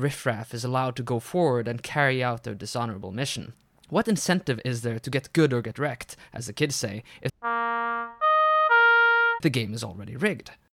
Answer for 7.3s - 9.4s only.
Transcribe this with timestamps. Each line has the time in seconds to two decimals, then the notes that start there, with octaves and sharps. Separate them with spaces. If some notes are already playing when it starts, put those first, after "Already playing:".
7.44 A#3
8.22 D#5
8.70 A#4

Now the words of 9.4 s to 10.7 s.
the game is already rigged?